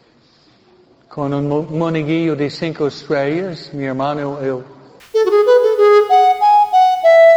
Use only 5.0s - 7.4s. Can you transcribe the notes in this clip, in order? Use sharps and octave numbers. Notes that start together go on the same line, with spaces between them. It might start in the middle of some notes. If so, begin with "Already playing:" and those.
A4
F#4
G#4
B4
A4
G#4
F#5
G#5
F#5
E5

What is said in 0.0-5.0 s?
con un monaguillo de cinco estrellas, mi hermano el